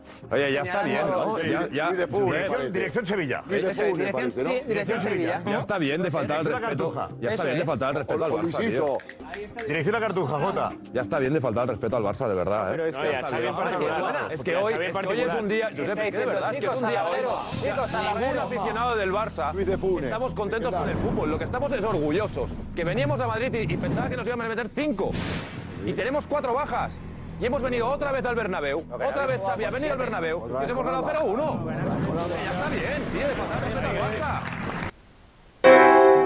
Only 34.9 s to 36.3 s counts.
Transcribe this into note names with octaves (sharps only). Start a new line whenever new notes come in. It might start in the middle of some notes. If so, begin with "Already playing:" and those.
C4 E4 F#4 G4 C5 G#5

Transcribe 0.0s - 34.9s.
Oye, ya está bien, ¿no? Sí, Ya, de Dirección, dirección Sevilla. De dirección, parece, ¿no? sí, dirección Sevilla. ya está bien de faltar al respeto. Cartuja. Ya está bien de faltar al respeto al Barça. Dirección a Cartuja, Jota. Ya está bien de faltar al respeto al Barça, de verdad, ¿eh? Pero es que Es que hoy, es que hoy es particular. un día, Josep, de verdad, es que es un día Ningún aficionado del Barça estamos contentos con el fútbol. Lo que estamos es orgullosos. Que veníamos a Madrid y pensaba que nos íbamos a meter cinco. Y tenemos cuatro bajas. Y hemos venido otra vez al Bernabéu. Otra vez Xavi ha venido al Bernabéu. Y nos hemos ganado 0-1. Ya está bien, tío, de Barça.